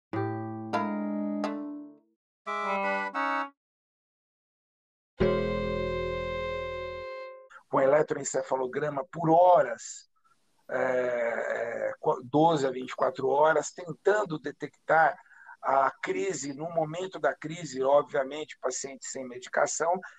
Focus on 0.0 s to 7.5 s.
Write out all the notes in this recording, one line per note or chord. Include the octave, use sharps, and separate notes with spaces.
A2 G4
G#3 A3 D4 E4 A#4 F5
D3 A3
G#3 E5 D6
G3
D4 B4 B5
C#4 D#4 F#5 E6
E1 E2 G#3 F#4 G#4 C5 C#5